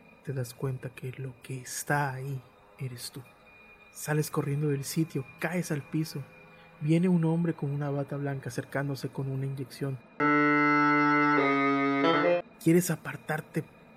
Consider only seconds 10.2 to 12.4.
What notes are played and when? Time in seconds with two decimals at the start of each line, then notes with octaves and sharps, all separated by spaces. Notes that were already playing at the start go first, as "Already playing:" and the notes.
Already playing: D3
11.38 C#3
12.04 E3
12.12 D3
12.22 F3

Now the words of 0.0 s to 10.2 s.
Te das cuenta que lo que está ahí eres tú. Sales corriendo del sitio, caes al piso. Viene un hombre con una bata blanca acercándose con una inyección.